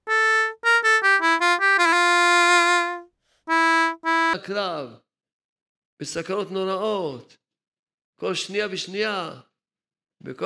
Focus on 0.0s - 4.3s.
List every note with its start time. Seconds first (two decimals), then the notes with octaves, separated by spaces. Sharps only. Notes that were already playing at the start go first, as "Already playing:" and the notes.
0.08 A4
0.65 A#4
0.84 A4
1.03 G4
1.22 E4
1.41 F4
1.60 G4
1.79 F4
1.86 E4
1.93 F4
3.49 E4
4.06 E4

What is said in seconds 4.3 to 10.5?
הקרב, בסכנות נוראות, כל שנייה ושנייה, וכל